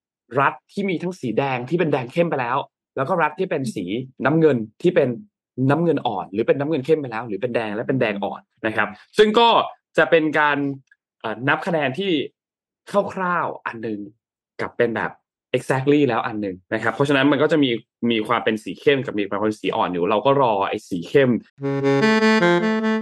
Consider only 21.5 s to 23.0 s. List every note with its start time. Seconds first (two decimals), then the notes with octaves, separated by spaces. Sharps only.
21.60 C#3
21.82 C#3
22.01 A3
22.20 A3
22.41 F3
22.60 A3
22.81 A3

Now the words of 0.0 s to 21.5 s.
รัฐที่มีทั้งสีแดงที่เป็นแดงเข้มไปแล้วแล้วก็รัฐที่เป็นสีน้ำเงินที่เป็นน้ำเงินอ่อน หรือเป็นน้ำเงินเข้มไปแล้ว หรือเป็นแดงและเป็นแดงอ่อนนะครับ ซึ่งก็จะเป็นการนับคะแนนที่คร่าวๆอันหนึ่งกับเป็นแบบ exactly แล้วอันหนึ่งนะครับ เพราะฉะนั้นมันก็จะมี มีความเป็นสีเข้มกับมีความเป็นสีอ่อนอยู่ เราก็รอไอ้สีเข้ม